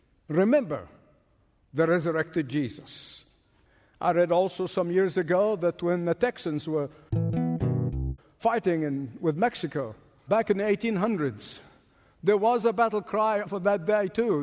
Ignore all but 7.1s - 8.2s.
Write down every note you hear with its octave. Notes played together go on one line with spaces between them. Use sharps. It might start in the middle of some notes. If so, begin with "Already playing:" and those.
A2 E3
E3 B3
G2 B2 D#3
C2